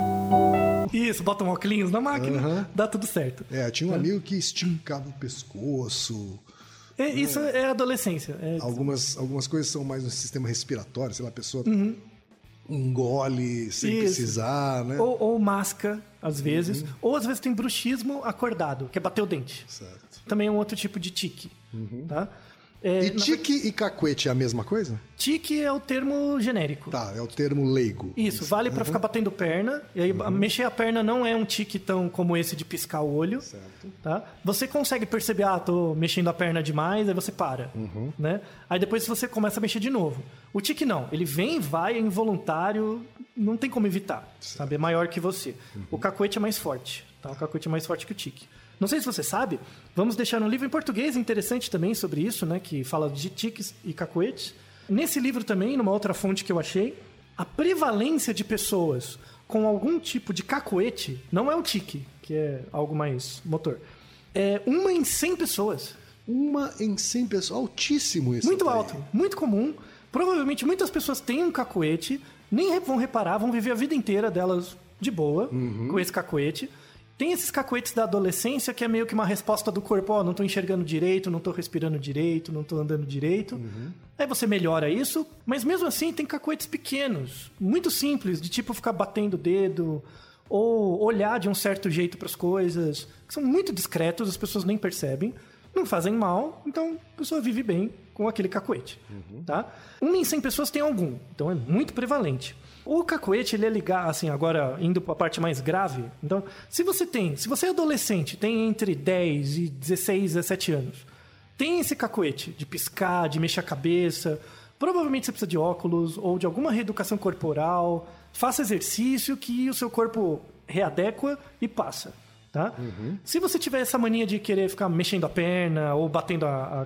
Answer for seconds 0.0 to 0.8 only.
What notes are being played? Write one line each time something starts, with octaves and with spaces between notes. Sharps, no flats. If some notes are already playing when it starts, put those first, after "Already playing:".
Already playing: G2 E3 G3 F#5
G2 E3 G3 F#5
E5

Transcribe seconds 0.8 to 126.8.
Isso, bota um óculos na máquina, Aham. dá tudo certo. É, tinha um amigo que esticava o pescoço. É, isso é adolescência. É, Algumas, algumas coisas são mais no sistema respiratório, sei lá, a pessoa engole sem Uhum. Isso. precisar, né? ou, ou masca, às vezes. Uhum. Ou às vezes tem bruxismo acordado, que é bater o dente. Certo. Também é um outro tipo de tique. Tá? É, Uhum. E na- tique e cacuete é a mesma coisa? tique é o termo genérico. Tá, é o termo leigo. Isso, vale pra ficar batendo perna. E aí, Uhum. mexer a perna não é um tique tão como esse de piscar o olho. Certo. Tá? Você consegue perceber, ah, tô mexendo a perna demais, aí você para. Uhum. Né? Aí depois você começa a mexer de novo. O tique não, ele vem e vai, é involuntário, não tem como evitar. Sabe? É maior que você. Uhum. O cacoete é mais forte. Tá? O cacoete é mais forte que o tique. Não sei se você sabe, vamos deixar um livro em português interessante também sobre isso, né? Que fala de tiques e cacoetes. Nesse livro também, numa outra fonte que eu achei, a prevalência de pessoas com algum tipo de cacoete não é o tique, que é algo mais motor. É uma em 100 pessoas. Uma em 100 pessoas. Altíssimo isso. Muito alto, muito comum. Provavelmente muitas pessoas têm um cacoete, nem vão reparar, vão viver a vida inteira delas de boa com esse cacoete. Tem esses cacoetes da adolescência que é meio que uma resposta do corpo, ó, não tô enxergando direito, não tô respirando direito, não tô andando direito. Aí você melhora isso, mas mesmo assim tem cacoetes pequenos, muito simples, de tipo ficar batendo o dedo ou olhar de um certo jeito para as coisas, que são muito discretos, as pessoas nem percebem não fazem mal, então a pessoa vive bem com aquele cacoete. Tá? Uma em 100 pessoas tem algum, então é muito prevalente. O cacoete, ele é ligado, assim, agora indo para a parte mais grave. Então, se você tem, se você é adolescente, tem entre 10 e 16, 17 anos, tem esse cacoete de piscar, de mexer a cabeça, provavelmente você precisa de óculos ou de alguma reeducação corporal, faça exercício que o seu corpo readequa e passa. Tá? Se você tiver essa mania de querer ficar mexendo a perna ou batendo a, a